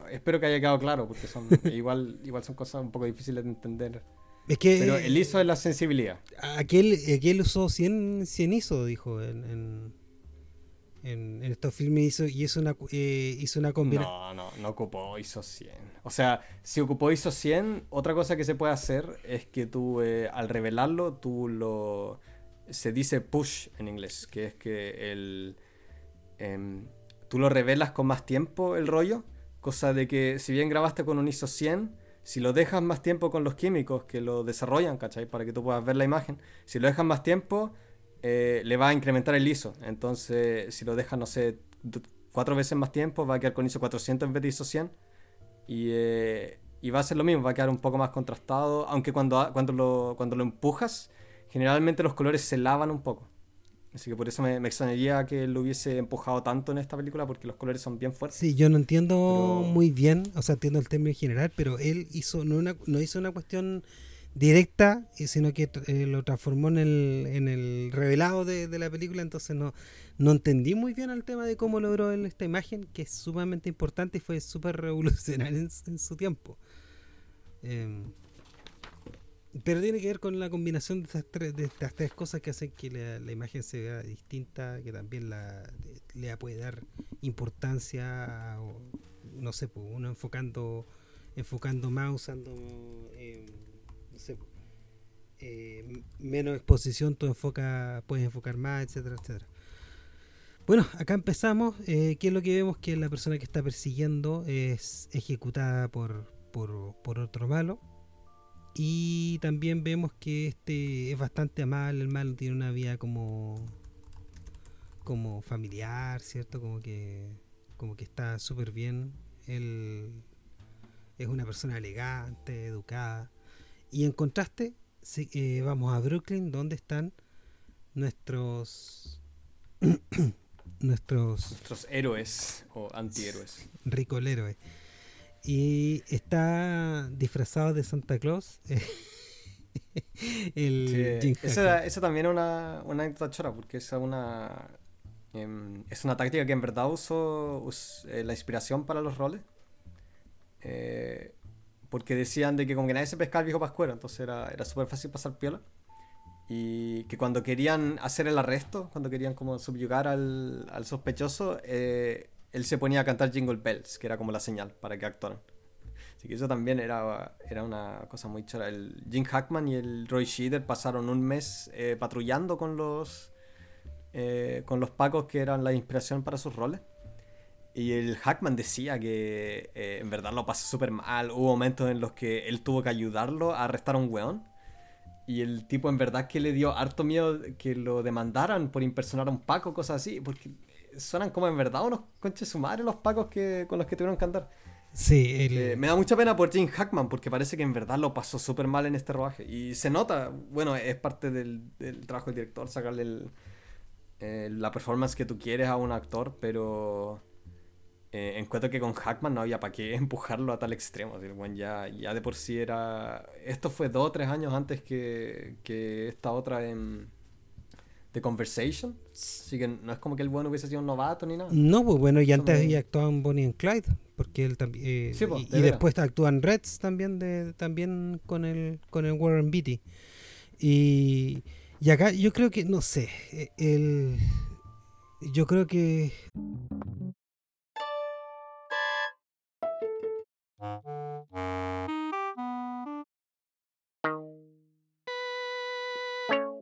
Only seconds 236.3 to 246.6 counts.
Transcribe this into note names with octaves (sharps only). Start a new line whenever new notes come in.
G#1 G#3 D4
D1 B2
D1 E2 G#3 C#4
F#2 A#2
C3 F#3
D5 A5
C5 D5 A5 B5 G#6
E5
A4
A4
G#2
D3
F#2
D#4
G4
B3
D4
D#3
B4
A3 C#4 C#5